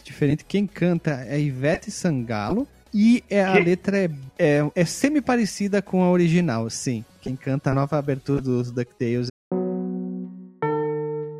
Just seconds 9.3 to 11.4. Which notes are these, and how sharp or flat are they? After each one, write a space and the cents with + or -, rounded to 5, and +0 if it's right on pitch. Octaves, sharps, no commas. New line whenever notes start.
F#3 +0 B3 +20
D#3 -40 A4 +40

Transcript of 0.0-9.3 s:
diferente. Quem canta é Ivete Sangalo e é, a letra é, é, é semi-parecida com a original, sim. Quem canta a nova abertura dos DuckTales